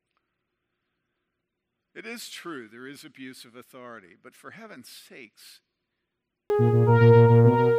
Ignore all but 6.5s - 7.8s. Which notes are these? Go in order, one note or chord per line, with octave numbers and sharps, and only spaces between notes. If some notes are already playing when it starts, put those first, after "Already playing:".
Already playing: G#4
A#2
A#2
A#2 A#4
A#2
A#2
A#2
B2 A#4
B2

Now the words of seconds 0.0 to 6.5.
It is true, there is abuse of authority, but for heaven's sakes,